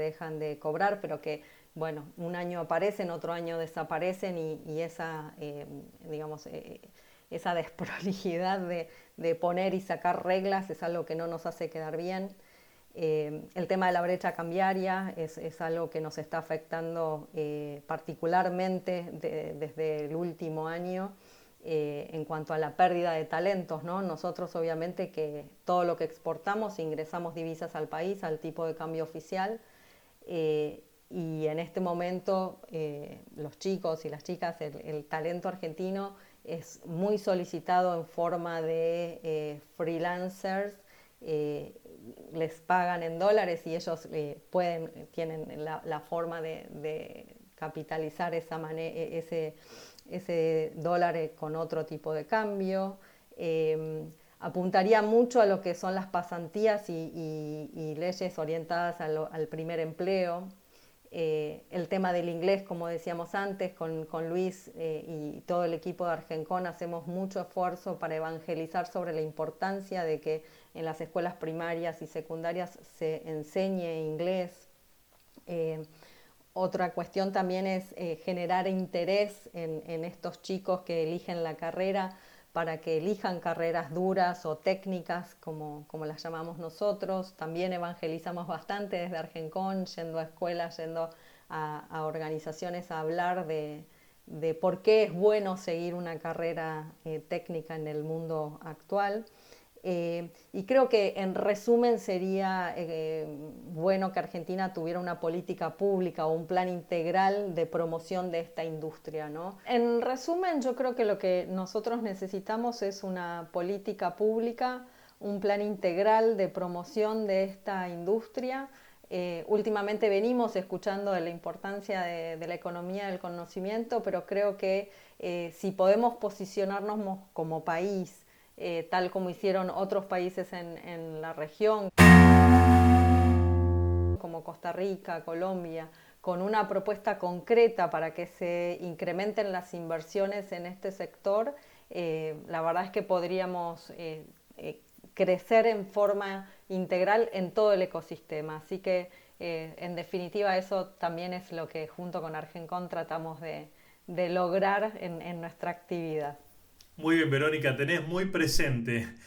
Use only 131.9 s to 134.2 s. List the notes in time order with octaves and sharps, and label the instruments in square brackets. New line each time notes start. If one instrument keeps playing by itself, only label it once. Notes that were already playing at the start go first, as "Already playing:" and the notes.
[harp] F2 C6 A#6 [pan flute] B3